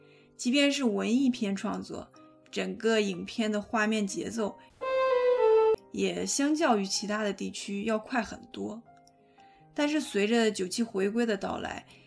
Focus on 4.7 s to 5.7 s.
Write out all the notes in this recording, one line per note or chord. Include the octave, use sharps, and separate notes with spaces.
C5
B4
A4